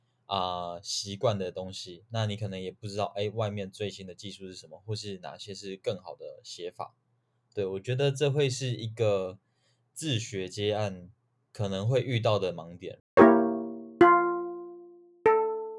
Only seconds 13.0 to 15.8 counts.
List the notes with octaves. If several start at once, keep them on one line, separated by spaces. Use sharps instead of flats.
A#3 E4 G4 A#4 C#5
F4
A4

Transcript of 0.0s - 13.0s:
啊、呃、习惯的东西，那你可能也不知道，哎，外面最新的技术是什么，或是哪些是更好的写法。对，我觉得这会是一个自学接案可能会遇到的盲点。